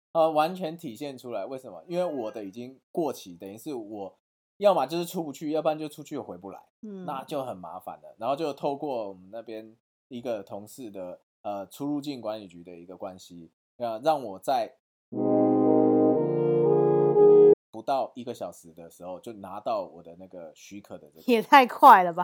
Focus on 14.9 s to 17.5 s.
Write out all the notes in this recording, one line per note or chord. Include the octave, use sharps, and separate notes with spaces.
B2 G#3 C4 D#4
A#4
D3 F3 A#3 A#4
G#4
D#3 F#3 A#3 G#4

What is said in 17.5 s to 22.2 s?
不到一个小时的时候就拿到我的那个许可的这个，也太快了吧？